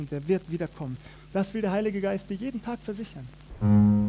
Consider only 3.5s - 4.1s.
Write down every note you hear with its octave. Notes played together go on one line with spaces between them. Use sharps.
G#2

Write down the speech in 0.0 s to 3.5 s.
und er wird wiederkommen. Das will der Heilige Geist dir jeden Tag versichern.